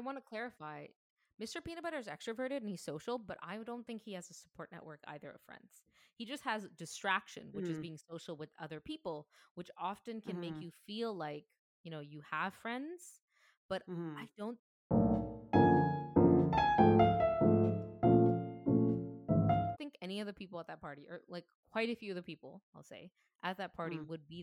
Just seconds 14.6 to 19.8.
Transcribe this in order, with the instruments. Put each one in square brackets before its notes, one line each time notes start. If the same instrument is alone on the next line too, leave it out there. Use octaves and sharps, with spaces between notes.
[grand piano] B1 A2 F#3 A#3 D4
F#2 D3 F3 A#3 G#5
F#2 D3 F3 A#3
A5
G#5
G#2 F3 A3 G5
F5
E5
G#2 F3 A3
A#2 F3 A3 C#4 F4 F5
A#2 F3 A3 C#4 F4
A1 G#2 D#3 E5
F5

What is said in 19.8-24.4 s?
think any of the people at that party, or like quite a few of the people, I'll say, at that party Mm. would be